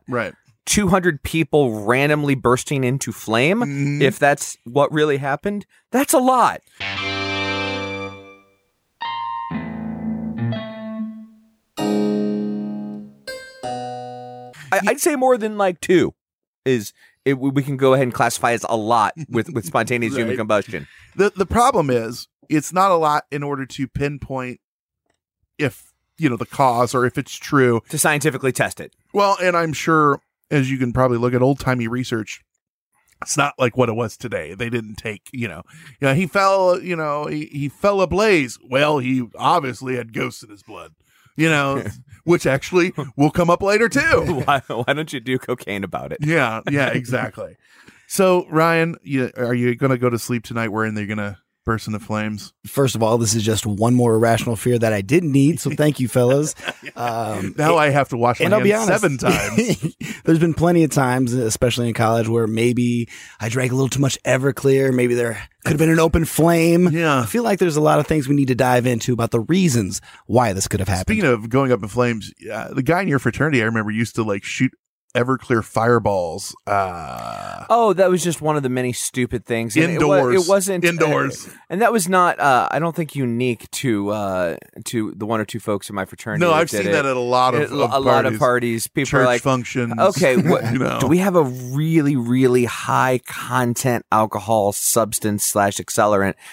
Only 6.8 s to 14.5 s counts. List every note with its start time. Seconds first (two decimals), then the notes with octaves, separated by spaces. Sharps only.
6.81 G2
6.97 G2 C4 D6
9.02 A#5 C6
9.51 E2 A3
10.38 A#2
10.52 A3 E5
11.77 C#2 G#2 A#5 D#6
13.28 C5
13.64 B2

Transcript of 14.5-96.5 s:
I, I'd say more than like two is it, we can go ahead and classify as a lot with, with spontaneous human combustion. The the problem is it's not a lot in order to pinpoint if you know the cause or if it's true. To scientifically test it. Well, and I'm sure as you can probably look at old timey research, it's not like what it was today. They didn't take, you know, you know, he fell, you know, he, he fell ablaze. Well, he obviously had ghosts in his blood, you know, which actually will come up later too. why, why don't you do cocaine about it? Yeah, yeah, exactly. So, Ryan, you, are you going to go to sleep tonight wherein they're going to burst into flames? First of all, this is just one more irrational fear that I didn't need. So thank you, fellas. Um, Now I have to wash my and I'll be hands seven times. There's been plenty of times, especially in college, where maybe I drank a little too much Everclear. Maybe there could have been an open flame. Yeah. I feel like there's a lot of things we need to dive into about the reasons why this could have happened. Speaking of going up in flames, uh, the guy in your fraternity I remember used to like shoot Everclear fireballs. Uh, Oh, that was just one of the many stupid things. And Indoors. It, wasn't Indoors. uh, and that was not. Uh, I don't think unique to uh, to the one or two folks in my fraternity. no, I've seen it. that at a lot of, It- of a lot of parties. parties. People church are like, functions. okay, what, you know. do we have a really, really high content alcohol substance slash accelerant